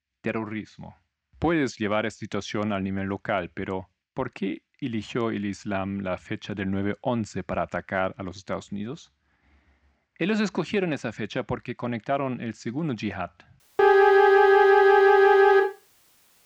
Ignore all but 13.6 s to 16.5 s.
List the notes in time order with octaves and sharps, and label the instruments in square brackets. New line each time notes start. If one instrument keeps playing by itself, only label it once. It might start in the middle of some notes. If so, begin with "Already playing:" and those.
[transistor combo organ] G4 G#4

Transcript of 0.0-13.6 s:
terrorismo. Puedes llevar esta situación al nivel local, pero ¿por qué eligió el Islam la fecha del 9-11 para atacar a los Estados Unidos? Ellos escogieron esa fecha porque conectaron el segundo yihad